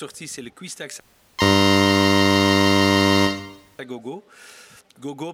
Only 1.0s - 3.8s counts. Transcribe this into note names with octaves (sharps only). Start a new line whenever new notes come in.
G2 A#5 C6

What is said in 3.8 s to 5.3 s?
à gogo. Gogo